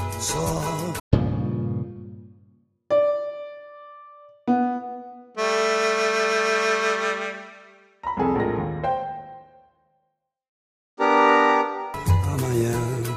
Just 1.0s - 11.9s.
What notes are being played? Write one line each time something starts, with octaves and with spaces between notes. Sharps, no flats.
G2 A#2 C#3 F3
D5
B3
G3 A3
A#5 B5
C2 F2 G#4 A4
A#1 A2 G#3 A#4 A#6
D#2
C5 G5
B3 D4 G4 A#4 A#5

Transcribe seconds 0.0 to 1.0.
só